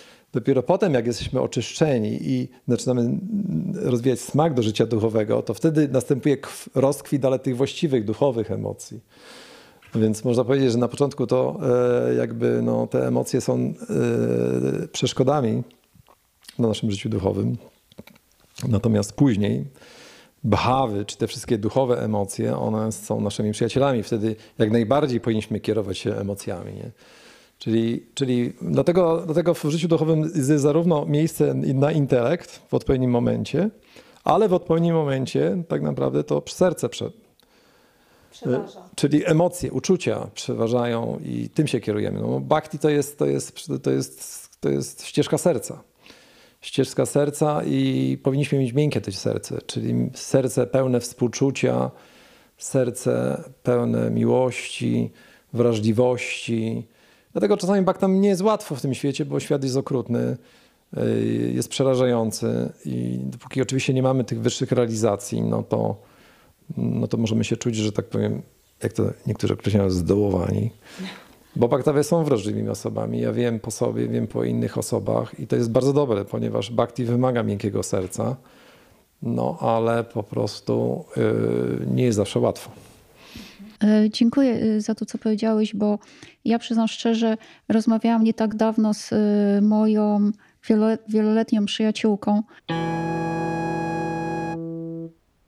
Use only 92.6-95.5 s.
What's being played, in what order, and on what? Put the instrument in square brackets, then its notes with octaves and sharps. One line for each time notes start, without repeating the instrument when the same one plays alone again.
[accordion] D2 B2 G#5 [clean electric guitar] E3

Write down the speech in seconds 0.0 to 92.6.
Dopiero potem, jak jesteśmy oczyszczeni i zaczynamy rozwijać smak do życia duchowego, to wtedy następuje rozkwit, ale tych właściwych, duchowych emocji. Więc można powiedzieć, że na początku to e, jakby no, te emocje są przeszkodami na naszym życiu duchowym. Natomiast później bhawy, czy te wszystkie duchowe emocje, one są naszymi przyjacielami. Wtedy jak najbardziej powinniśmy kierować się emocjami. Nie? Czyli, czyli dlatego, dlatego w życiu duchowym jest zarówno miejsce na intelekt w odpowiednim momencie, ale w odpowiednim momencie tak naprawdę to serce przed, Przeważa. Czyli emocje, uczucia przeważają i tym się kierujemy. No, bhakti to jest, to, jest, to, jest, to jest ścieżka serca. Ścieżka serca i powinniśmy mieć miękkie to serce, czyli serce pełne współczucia, serce pełne miłości, wrażliwości, Dlatego czasami baktam nie jest łatwo w tym świecie, bo świat jest okrutny, y, jest przerażający i dopóki oczywiście nie mamy tych wyższych realizacji, no to, no to możemy się czuć, że tak powiem, jak to niektórzy określają, zdołowani. Bo baktawie są wrażliwymi osobami. Ja wiem po sobie, wiem po innych osobach i to jest bardzo dobre, ponieważ bhakti wymaga miękkiego serca, no ale po prostu yy, nie jest zawsze łatwo. E, dziękuję e, za to, co powiedziałeś, bo ja przyznam szczerze, rozmawiałam nie tak dawno z e, moją wieloletnią przyjaciółką,